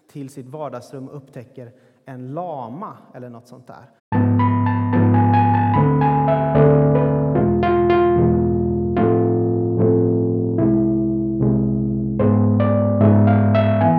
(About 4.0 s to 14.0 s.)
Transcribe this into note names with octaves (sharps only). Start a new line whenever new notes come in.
G#2 F3 B3 A5
B5
A5
G#2 F3 B3 A5
G#5
G#5
A5
D2 D3 A3 C4 B5
G#5
E5
D2 D3 A3 C4 D5
B4
E2 B2 G#3 F4
F4
F4
E2 B2 G#3
A2 F3 A3 C4 F4
A2 F3 A3 C4
C2 C3 G#3 E4
C2 C3 G#3
G#2 G#3 B3 C5
D5
G#2 G#3 B3 E5
F5
E5
E3 B3 G#5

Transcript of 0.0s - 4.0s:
till sitt vardagsrum och upptäcker en lama eller något sånt där